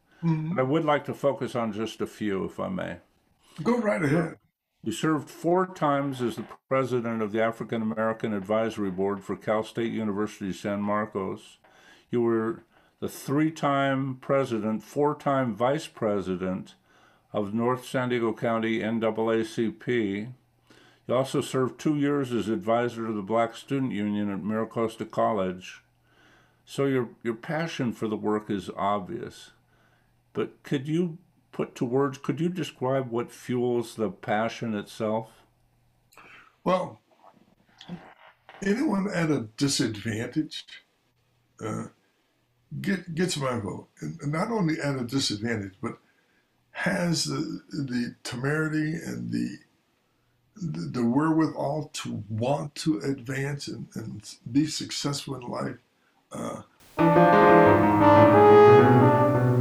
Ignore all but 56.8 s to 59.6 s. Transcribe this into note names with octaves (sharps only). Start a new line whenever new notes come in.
E3 D4
F3
G#3
F3
E3
G#2
G#2
G#2 D4
A2
A2 G#4
A2
B2
B2
C3
C3 D4
C3
B2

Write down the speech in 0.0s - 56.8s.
Mm-hmm. I would like to focus on just a few, if I may. Go right ahead. You served four times as the president of the African American Advisory Board for Cal State University San Marcos. You were the three time president, four time vice president of North San Diego County NAACP. He also served two years as advisor to the Black Student Union at MiraCosta College. So your, your passion for the work is obvious. But could you put to words, could you describe what fuels the passion itself? Well, anyone at a disadvantage uh, get, gets my vote. And not only at a disadvantage, but has the, the temerity and the, the, the wherewithal to want to advance and, and be successful in life, uh,